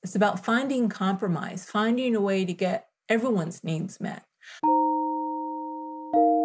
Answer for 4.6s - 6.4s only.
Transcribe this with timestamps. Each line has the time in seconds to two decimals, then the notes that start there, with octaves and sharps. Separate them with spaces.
4.63 D#4 C5 A#5
6.13 D#4 A#4 F5